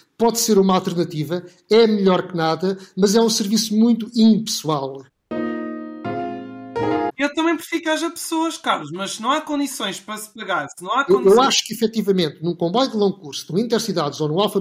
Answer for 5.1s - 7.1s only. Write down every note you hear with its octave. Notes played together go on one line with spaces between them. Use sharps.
A#3 D#4 F4 C5
A#2 G#3 C4 F4 G#4 C5
A#4
A#2 G#3 D#4 G#4 C5
F4